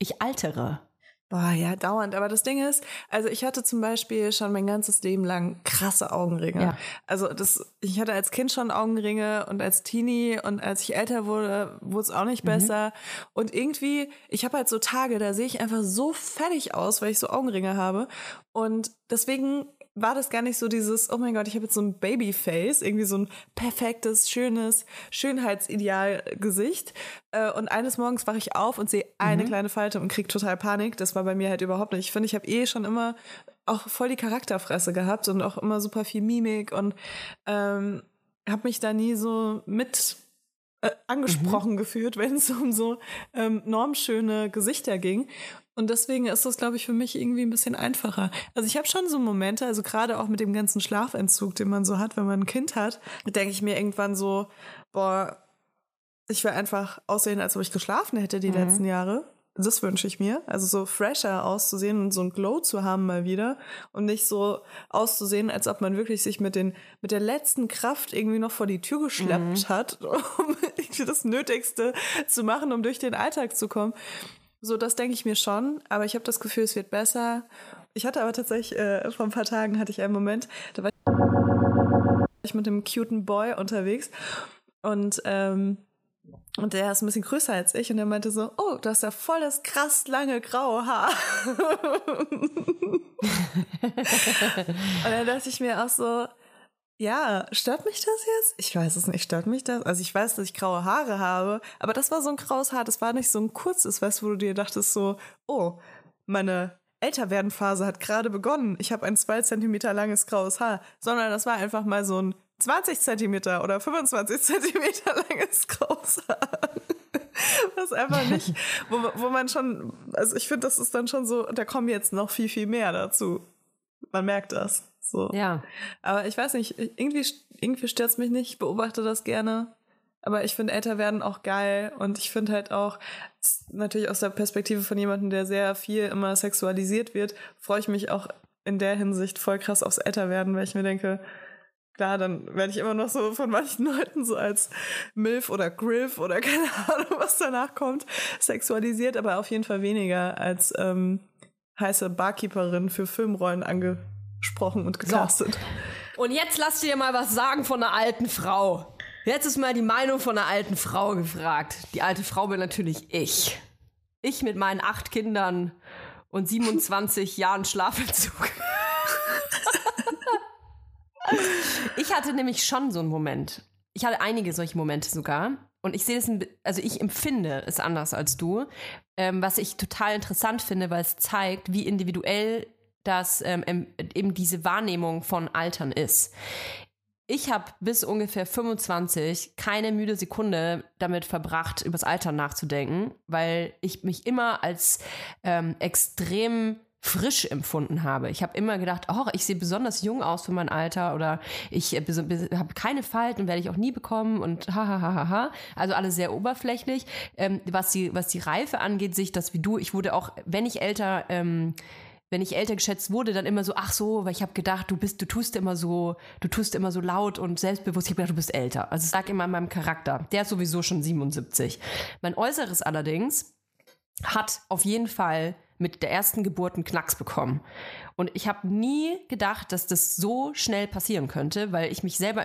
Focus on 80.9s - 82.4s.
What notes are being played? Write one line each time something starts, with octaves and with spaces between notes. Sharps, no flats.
G2 A#2 F#3 A#3 B3 C#4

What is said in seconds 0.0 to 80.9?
ich altere. Boah, ja, dauernd. Aber das Ding ist, also ich hatte zum Beispiel schon mein ganzes Leben lang krasse Augenringe. Ja. Also das, ich hatte als Kind schon Augenringe und als Teenie und als ich älter wurde, wurde es auch nicht besser. Und irgendwie, ich habe halt so Tage, da sehe ich einfach so fertig aus, weil ich so Augenringe habe. Und deswegen war das gar nicht so dieses, oh mein Gott, ich habe jetzt so ein Babyface, irgendwie so ein perfektes, schönes Schönheitsideal-Gesicht. Äh, Und eines Morgens wache ich auf und sehe eine kleine Falte und krieg total Panik. Das war bei mir halt überhaupt nicht. Ich finde, ich habe eh schon immer auch voll die Charakterfresse gehabt und auch immer super viel Mimik und ähm, habe mich da nie so mit äh, angesprochen gefühlt, wenn es um so ähm, normschöne Gesichter ging. Und deswegen ist das, glaube ich, für mich irgendwie ein bisschen einfacher. Also ich habe schon so Momente, also gerade auch mit dem ganzen Schlafentzug, den man so hat, wenn man ein Kind hat, denke ich mir irgendwann so, boah, ich will einfach aussehen, als ob ich geschlafen hätte die letzten Jahre. Das wünsche ich mir. Also so fresher auszusehen und so ein Glow zu haben mal wieder. Und nicht so auszusehen, als ob man wirklich sich mit, den, mit der letzten Kraft irgendwie noch vor die Tür geschleppt hat, um das Nötigste zu machen, um durch den Alltag zu kommen. So, das denke ich mir schon, aber ich habe das Gefühl, es wird besser. Ich hatte aber tatsächlich, äh, vor ein paar Tagen hatte ich einen Moment, da war